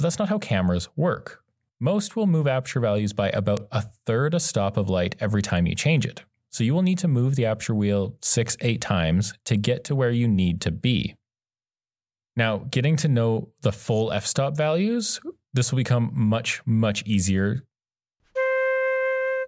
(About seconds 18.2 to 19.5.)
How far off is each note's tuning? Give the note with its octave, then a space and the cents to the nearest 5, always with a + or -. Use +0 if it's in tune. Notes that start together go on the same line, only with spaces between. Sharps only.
C5 +5